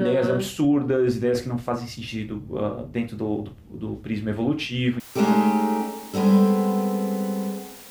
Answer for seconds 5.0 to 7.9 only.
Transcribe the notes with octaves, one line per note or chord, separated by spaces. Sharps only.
G#3 A3 C#4 D#4 G4 A4
G3 G#3 B3 C4 A4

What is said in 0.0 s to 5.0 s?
ideias absurdas, ideias que não fazem sentido ah, dentro do, do, do prisma evolutivo.